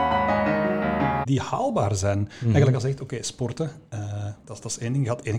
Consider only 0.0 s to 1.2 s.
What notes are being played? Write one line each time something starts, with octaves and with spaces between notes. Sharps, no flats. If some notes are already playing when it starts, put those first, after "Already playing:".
Already playing: D#2 C#4 F#5 B5
G#2 F#5 B5
G#2 D#5 G#5
D#3 D#5
F#3
D#2
C#3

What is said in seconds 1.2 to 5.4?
die haalbaar zijn. Mm -hmm. Eigenlijk als je zegt, oké, okay, sporten, uh, dat, dat is één ding. Je gaat één